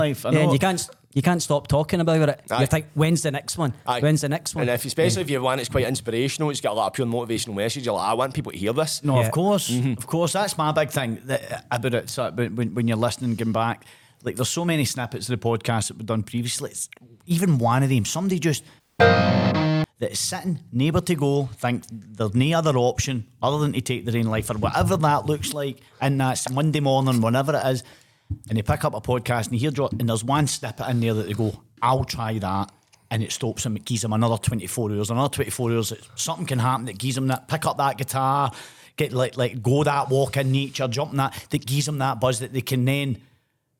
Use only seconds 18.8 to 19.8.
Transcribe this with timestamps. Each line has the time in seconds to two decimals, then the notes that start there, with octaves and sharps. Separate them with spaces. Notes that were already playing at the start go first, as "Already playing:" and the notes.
19.00 B1 G2 A#2 F3 A#4 C5 D#5 F5
19.54 D#3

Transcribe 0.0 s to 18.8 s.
life, I yeah, and you can't you can't stop talking about it. Aye. You think, when's the next one? Aye. When's the next one? And if, especially if you have one that's quite inspirational, it's got a lot of pure motivational message. You're like, I want people to hear this. No, Yeah. of course, mm-hmm. of course. That's my big thing that, about it. So when, when- when you're listening, going back, like there's so many snippets of the podcast that we've done previously. It's, even one of them, somebody just